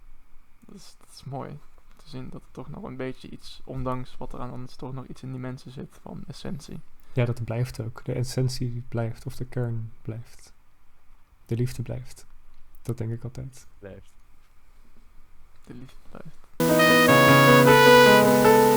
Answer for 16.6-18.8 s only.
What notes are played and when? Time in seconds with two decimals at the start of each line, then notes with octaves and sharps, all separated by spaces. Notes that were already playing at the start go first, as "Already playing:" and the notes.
Already playing: E3 B3
16.69 D#4
16.79 D#5
16.89 B3
17.08 C#3 C#5
17.28 C#3
17.47 B3
17.67 A4 B4
17.86 B3
18.06 G#3
18.26 B3
18.45 A4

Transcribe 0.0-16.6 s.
dat, is, dat is mooi te zien dat er toch nog een beetje iets, ondanks wat er aan anders toch nog iets in die mensen zit van essentie. Ja, dat blijft ook. De essentie blijft, of de kern blijft. De liefde blijft. Dat denk ik altijd. Blijft. De liefde blijft.